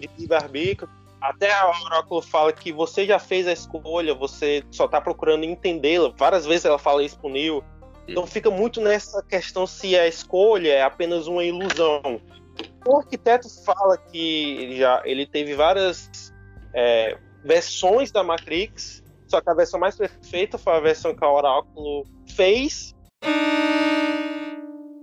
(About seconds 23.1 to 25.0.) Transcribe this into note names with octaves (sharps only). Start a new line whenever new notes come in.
D4 D#4